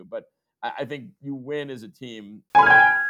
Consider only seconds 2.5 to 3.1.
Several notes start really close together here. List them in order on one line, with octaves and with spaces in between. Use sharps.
G#5 B5 F6 G#6 G5